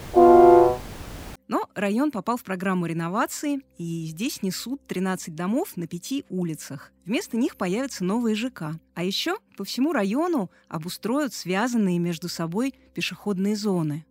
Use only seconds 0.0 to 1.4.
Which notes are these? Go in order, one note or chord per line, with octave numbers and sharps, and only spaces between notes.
B2 F4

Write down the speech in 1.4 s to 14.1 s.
Но район попал в программу реновации, и здесь несут 13 домов на пяти улицах. Вместо них появятся новые ЖК. А еще по всему району обустроят связанные между собой пешеходные зоны.